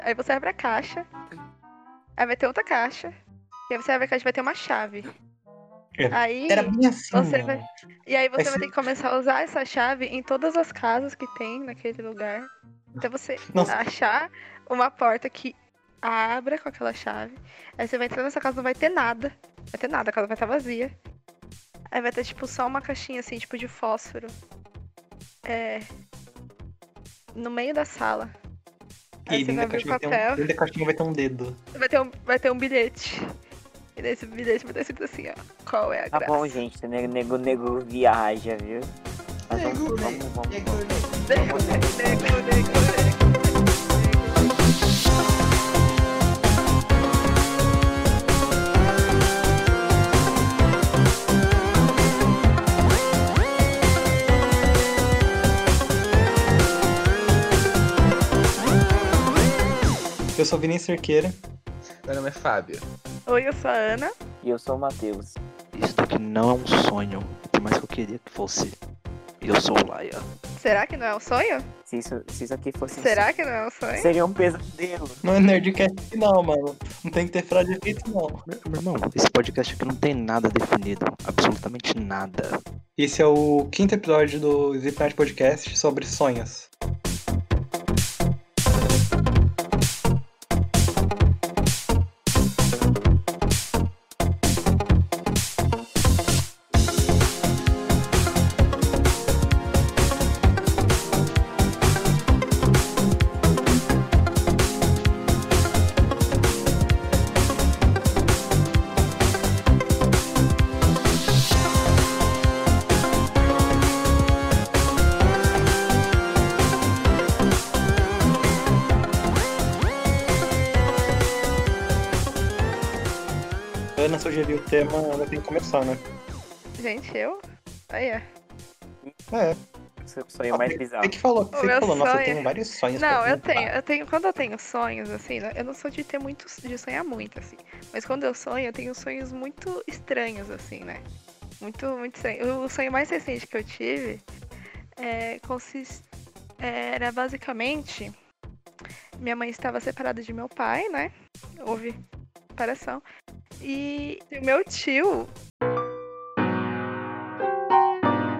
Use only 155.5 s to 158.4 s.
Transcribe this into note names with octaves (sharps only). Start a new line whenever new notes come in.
B1 B4
D6
G#2 B2 F#3
F#4 G4 C5
F#4 G5 A#5 C6
G#2 B2 D4 D#4 F4 D5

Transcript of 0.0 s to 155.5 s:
Aí você abre a caixa, aí vai ter outra caixa, e aí você abre a caixa e vai ter uma chave. É, Aí, Era bem assim, Você mano. vai- e aí você Esse- vai ter que começar a usar essa chave em todas as casas que tem naquele lugar. Até você Nossa. achar uma porta que abra com aquela chave. Aí você vai entrar nessa casa, não vai ter nada. Vai ter nada, a casa vai estar vazia. Aí vai ter, tipo, só uma caixinha assim, tipo, de fósforo. É. No meio da sala. E Aí você dentro vai da, caixinha vai ter um, dentro da caixinha vai ter um dedo. Vai ter um, vai ter um bilhete. Nesse bilhete vai ter escrito assim, ó. Qual é a Tá graça? bom, gente. Nego, nego, nego viaja, viu? Mas vamos, Nego, vamos, vamos, Nego, vamos. Nego, nego, nego, nego. Eu sou Vinícius Cerqueira. Meu nome é Fábio. Oi, eu sou a Ana. E eu sou o Matheus. Isto aqui não é um sonho, por mais que eu queria que fosse. Eu sou o Laia. Será que não é um sonho? Se isso, se isso aqui fosse. um Será que não é um sonho? Seria um pesadelo. Não é Nerdcast não, mano. Não tem que ter frase efeito, não. Meu, meu irmão, esse podcast aqui não tem nada definido. Absolutamente nada. Esse é o quinto episódio do Zipnet Podcast sobre sonhos. Ana sugeriu o tema, ela tem que começar, né? Gente, eu? Aí, é. É, Seu sonho mais você bizarro. que falou, você falou, nossa, eu sonho- tenho vários sonhos. Não, pra eu tenho, eu tenho. Quando eu tenho sonhos, assim, eu não sou de ter muitos. de sonhar muito, assim. Mas quando eu sonho, eu tenho sonhos muito estranhos, assim, né? Muito, muito estranho. O sonho mais recente que eu tive é, consist... era basicamente. Minha mãe estava separada de meu pai, né? Houve separação. E o meu tio